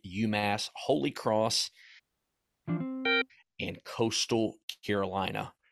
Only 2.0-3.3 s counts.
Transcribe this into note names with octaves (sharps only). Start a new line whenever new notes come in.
E3 F3 D4
C4
A#4 G5